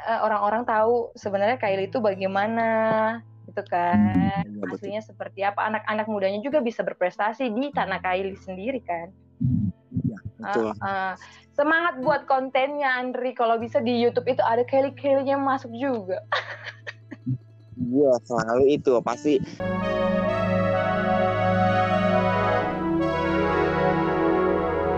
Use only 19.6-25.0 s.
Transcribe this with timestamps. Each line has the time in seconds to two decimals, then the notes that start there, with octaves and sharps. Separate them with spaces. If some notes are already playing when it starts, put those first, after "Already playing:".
Already playing: G#1 G#2 F#3 C#5
19.81 D#5
20.27 E5
20.73 F#5
21.65 D#5
21.88 C#5
22.11 B4
22.35 G#4
22.57 E2 D#3 F#3 E4
22.99 C#5
23.12 B4
23.24 A#4
23.37 G#4
23.49 F#4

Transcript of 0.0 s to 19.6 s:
eh, orang-orang tahu sebenarnya Kylie itu bagaimana gitu kan. Iya, betul. aslinya seperti apa. Anak-anak mudanya juga bisa berprestasi di tanah Kylie sendiri kan Betul. Ah, ah. semangat buat kontennya Andri kalau bisa di YouTube itu ada Kylie Kylie-nya masuk juga Iya, selalu itu pasti